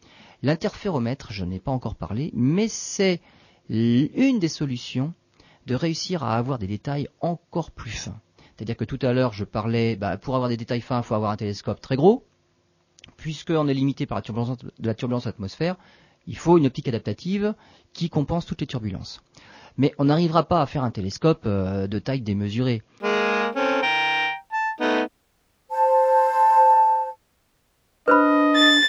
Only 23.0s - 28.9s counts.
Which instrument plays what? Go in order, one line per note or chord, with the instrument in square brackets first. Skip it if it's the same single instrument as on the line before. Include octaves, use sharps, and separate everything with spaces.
[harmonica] G#3 A#3 G#4
C4 C#4 A4
G5 A#5
A5
A3 B3 D#4
[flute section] C5 A5
[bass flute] D4 [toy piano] B4 C5 B5 [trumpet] D#5
[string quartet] A6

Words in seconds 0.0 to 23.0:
L'interféromètre, je n'ai pas encore parlé, mais c'est une des solutions de réussir à avoir des détails encore plus fins. C'est-à-dire que tout à l'heure, je parlais, bah, pour avoir des détails fins, il faut avoir un télescope très gros. Puisqu'on est limité par la turbulence de la turbulence atmosphère, il faut une optique adaptative qui compense toutes les turbulences mais on n'arrivera pas à faire un télescope euh, de taille démesurée.